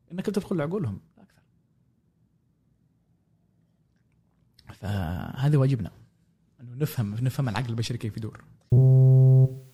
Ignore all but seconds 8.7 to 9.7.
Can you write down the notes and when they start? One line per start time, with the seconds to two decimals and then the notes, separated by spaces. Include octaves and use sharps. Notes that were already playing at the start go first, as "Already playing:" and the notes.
8.72 B2
8.77 C3